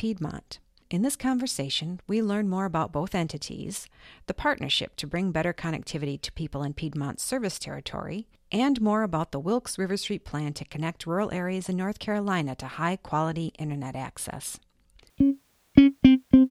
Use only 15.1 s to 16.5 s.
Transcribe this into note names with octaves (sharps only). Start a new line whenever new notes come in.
C#4
C#4
C4
C4